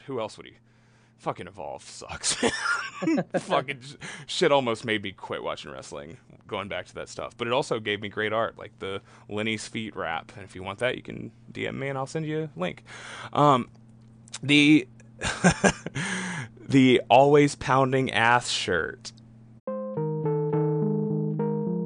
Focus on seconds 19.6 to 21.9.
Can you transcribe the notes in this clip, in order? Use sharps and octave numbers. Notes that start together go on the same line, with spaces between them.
G#3 C5
D#3 A#4
D#3 A4
D#3 A4
G#3
D#3
G#3 A#4
F3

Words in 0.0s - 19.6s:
Who else would he?" Fucking Evolve sucks. Fucking shit almost made me quit watching wrestling. Going back to that stuff, but it also gave me great art, like the Lenny's feet rap. And if you want that, you can DM me and I'll send you a link. Um, the the always pounding ass shirt.